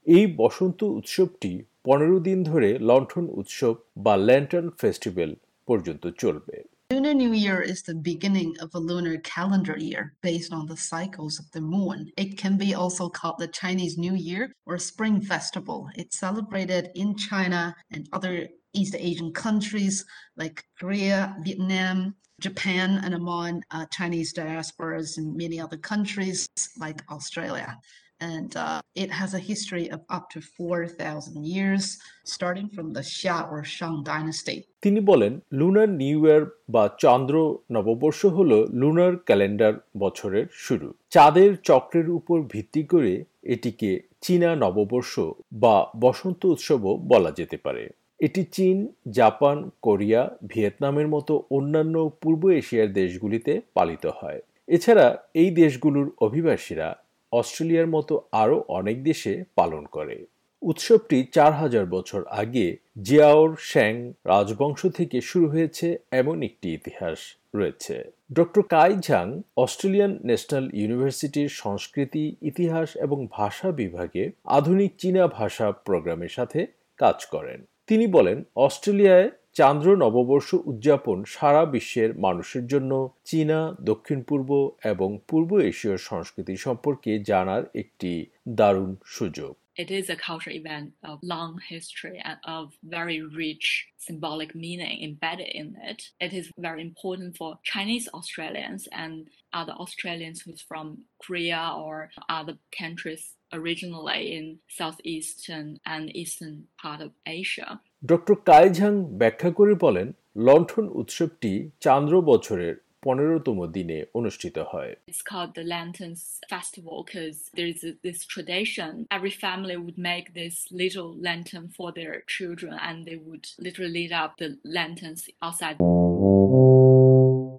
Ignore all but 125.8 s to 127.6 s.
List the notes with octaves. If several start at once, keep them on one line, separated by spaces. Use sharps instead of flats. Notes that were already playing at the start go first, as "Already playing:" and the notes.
Already playing: F2
G2
C3